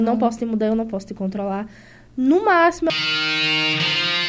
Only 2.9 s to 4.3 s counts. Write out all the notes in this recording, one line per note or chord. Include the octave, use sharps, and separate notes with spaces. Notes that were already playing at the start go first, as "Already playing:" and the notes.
Already playing: D#3
F3